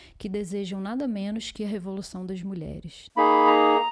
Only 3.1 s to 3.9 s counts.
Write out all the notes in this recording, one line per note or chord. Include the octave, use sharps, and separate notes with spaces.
A#3 D#4 G#4 B5
A#5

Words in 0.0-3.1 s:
que desejam nada menos que a revolução das mulheres.